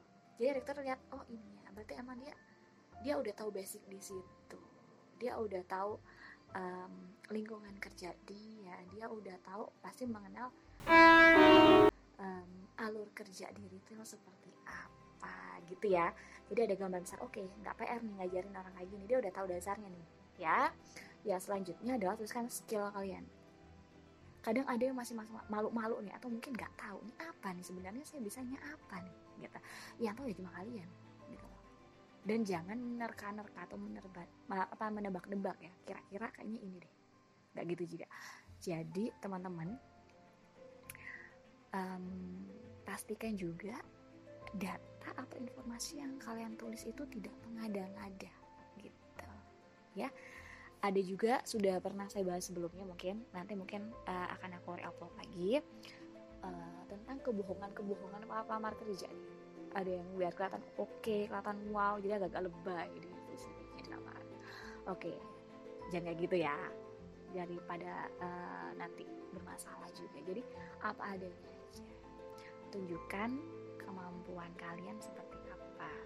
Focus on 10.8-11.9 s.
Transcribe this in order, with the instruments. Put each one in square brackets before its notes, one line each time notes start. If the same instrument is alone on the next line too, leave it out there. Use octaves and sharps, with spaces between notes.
[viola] E4
[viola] D#4 [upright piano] E4 F#4
[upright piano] E4 F#4
F#4 G#4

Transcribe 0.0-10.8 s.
Jadi rektor lihat oh ini ya. Berarti emang dia dia udah tahu basic di situ. Dia udah tahu um, lingkungan kerja dia. Dia udah tahu pasti mengenal